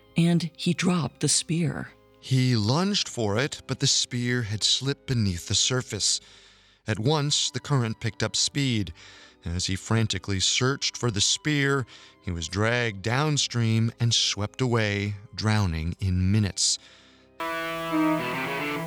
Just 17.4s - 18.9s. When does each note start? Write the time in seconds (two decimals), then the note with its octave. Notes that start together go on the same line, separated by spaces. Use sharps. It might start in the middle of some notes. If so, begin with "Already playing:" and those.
Already playing: E3
17.92 D#4
18.19 B2
18.34 C3
18.46 C#3
18.60 D3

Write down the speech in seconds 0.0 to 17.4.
and he dropped the spear. He lunged for it, but the spear had slipped beneath the surface. At once, the current picked up speed. As he frantically searched for the spear, he was dragged downstream and swept away, drowning in minutes.